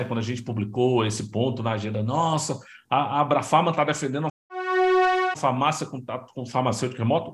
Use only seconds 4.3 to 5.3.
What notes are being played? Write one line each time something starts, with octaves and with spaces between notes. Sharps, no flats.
F#4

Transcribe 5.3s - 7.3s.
farmácia com, com farmacêutico remoto?